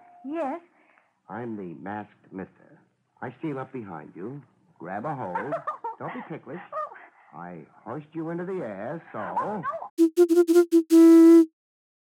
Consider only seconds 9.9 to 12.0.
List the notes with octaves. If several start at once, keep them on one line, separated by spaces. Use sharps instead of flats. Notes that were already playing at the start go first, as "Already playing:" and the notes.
E4
F4
E4
F4
E4
F4
E4
E4